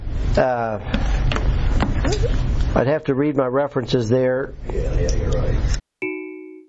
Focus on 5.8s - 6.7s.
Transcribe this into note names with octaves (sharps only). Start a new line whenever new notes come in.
D#4 F#4 C#7 D7 E7